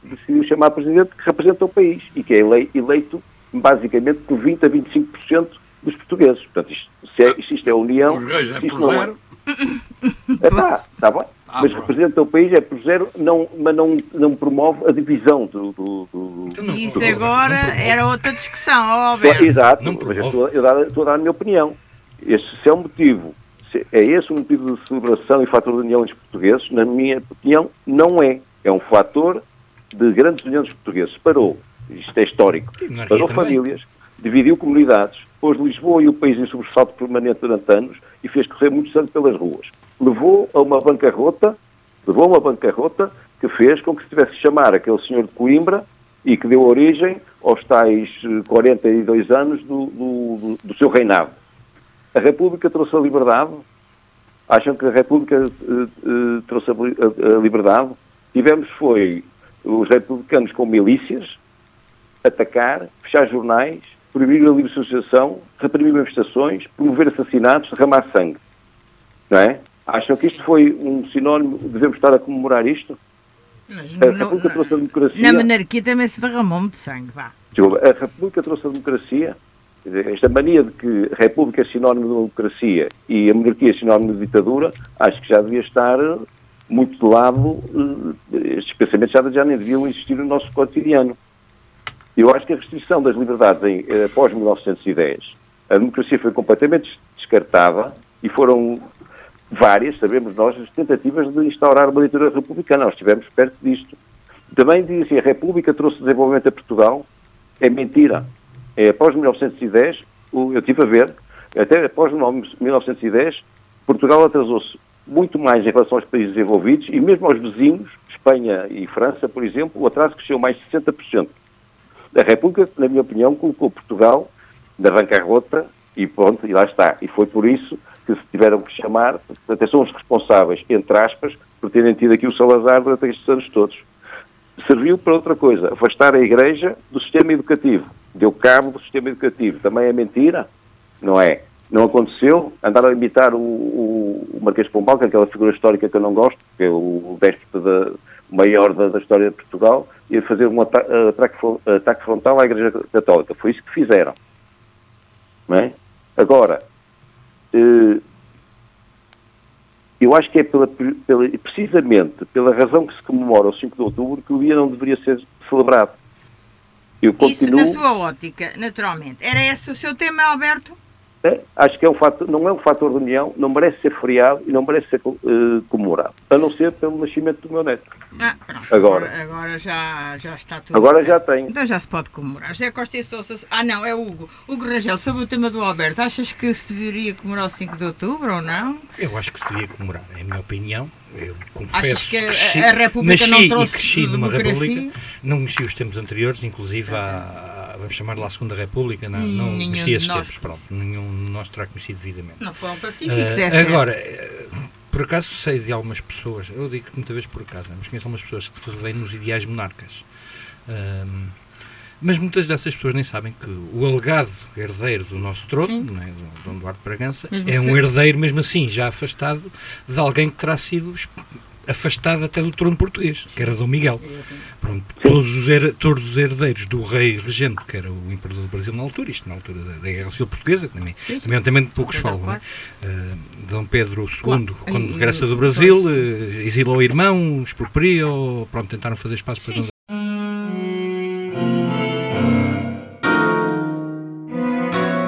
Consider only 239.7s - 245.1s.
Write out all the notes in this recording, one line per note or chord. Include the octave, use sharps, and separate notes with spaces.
G#3
F#3
C3 F3 A#3
E3 A4
G2 C3 A#3
D#3 F3 A3 D#4 F#4 A#4
D#3
F3 B3
E4 F#4 C#5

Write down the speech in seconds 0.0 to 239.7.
decidiu chamar presidente que representa o país e que é elei- eleito basicamente por 20 a 25% dos portugueses. Portanto, isto, se é, se isto é união, Os reis é por não zero. Epá, está bem. Ah, mas representa o país é por zero, não, mas não, não promove a divisão do... do, do- Então não- Isso agora era outra discussão, ó Alberto. Exato, Não mas promove. eu estou, eu dar- estou a dar a minha opinião. Esse, se é um motivo, se é esse um motivo de celebração e fator de união entre os portugueses, na minha opinião, não é. É um fator de grandes uniões dos portugueses. Parou, isto é histórico, parou também. famílias, dividiu comunidades, pôs Lisboa e o país em sobressalto permanente durante anos e fez correr muito sangue pelas ruas. Levou a uma bancarrota, levou a uma bancarrota que fez com que se tivesse que chamar aquele senhor de Coimbra e que deu origem aos tais eh, 42 anos do, do, do- seu reinado. A República trouxe a liberdade? Acham que a República eh, eh, trouxe a, a- a liberdade? Tivemos foi os republicanos com milícias, atacar, fechar jornais, proibir a livre associação, reprimir manifestações, promover assassinatos, derramar sangue. Não é? Acham que isto foi um sinónimo, devemos estar a comemorar isto? Mas A no- República trouxe a democracia. na monarquia também se derramou muito sangue, vá. Desculpa, a República trouxe a democracia. Esta mania de que a República é sinónimo de democracia e a monarquia é sinónimo de ditadura, acho que já devia estar muito de lado, eh, estes pensamentos já, já nem deviam existir no nosso cotidiano. Eu acho que a restrição das liberdades em, eh, após 1910, a democracia foi completamente descartada e foram várias, sabemos nós, as tentativas de instaurar uma ditadura republicana. Nós estivemos perto disto. Também dizem a República trouxe desenvolvimento a Portugal. É mentira. É, após 1910, o- eu estive a ver, até após 1910, Portugal atrasou-se muito mais em relação aos países desenvolvidos e mesmo aos vizinhos, Espanha e França, por exemplo, o atraso cresceu mais de 60%. A República, na minha opinião, colocou Portugal na bancarrota e pronto, e lá está. E foi por isso que se tiveram que chamar, até são os responsáveis, entre aspas, por terem tido aqui o Salazar durante estes anos todos. Serviu para outra coisa, afastar a Igreja do sistema educativo. Deu cabo do sistema educativo. Também é mentira? Não é? Não aconteceu? Andar a imitar o, o, Marquês de Pombal, que é aquela figura histórica que eu não gosto, que é o déspota da, maior da, da história de Portugal, e fazer um ata ataque, ataque frontal à Igreja Católica. Foi isso que fizeram. Não é? Agora, eh, eu acho que é pela, pela- precisamente pela razão que se comemora o 5 de outubro que o dia não deveria ser celebrado. Eu Isso continuo. na sua ótica, naturalmente. Era esse o seu tema, Alberto? É, acho que é um fator, não é um fator de união, não merece ser feriado e não merece ser eh, comemorado, a não ser pelo nascimento do meu neto. Ah, pronto. Agora. Agora já, já está tudo. Agora ok. já tem. Então já se pode comemorar. José Costa e Sousa. Ah, não, é o Hugo. Hugo Rangel, sobre o tema do Alberto, achas que se deveria comemorar o 5 de outubro ou não? Eu acho que se devia comemorar, é a minha opinião. Eu confesso Achas que a- cresci- a República não nasci trouxe e cresci numa democracia? República, não conheci os tempos anteriores, inclusive à, vamos chamar lá a Segunda República, não, não Hum, Nenhum conheci de esses tempos, pronto, nenhum de nós terá conhecido devidamente. Não foram pacíficos, Ah, é agora, eh, por acaso sei de algumas pessoas, eu digo que muitas vezes por acaso, mas conheço algumas pessoas que se revêem nos ideais monarcas. Mas muitas dessas pessoas nem sabem que o alegado herdeiro do nosso trono, Sim. não é, do Dom Duarte Bragança, Mesmo é um seja- herdeiro mesmo assim, já afastado de alguém que terá sido afastado até do trono português, que era Dom Miguel. Pronto, todos, os her- todos os herdeiros do rei regente, que era o imperador do Brasil na altura, isto na altura da, da Guerra Civil Portuguesa, que também, Sim, sim. também, também poucos falam, né? Uh, Dom Pedro II, Claro. quando regressa do Brasil, uh, exilou o irmão, expropriou, pronto, tentaram fazer espaço para não sim.